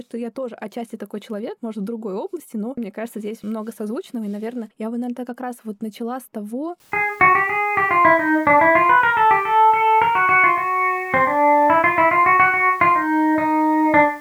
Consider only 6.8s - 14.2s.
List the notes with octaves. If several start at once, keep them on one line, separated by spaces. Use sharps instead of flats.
G#4
F#4
G4
G#4
G4
F4
E4
D#4
D4
E4
F4
B4
A#4
A4
G4
A4
A4
A#4
F#4
F#4
F4
F#4
C4
D4
E4
F4
E4
F4
F#4
F#4
F#4
F4
D#4
D#4
D4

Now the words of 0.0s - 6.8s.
что я тоже отчасти такой человек, может, в другой области, но, мне кажется, здесь много созвучного, и, наверное, я бы, наверное, как раз вот начала с того,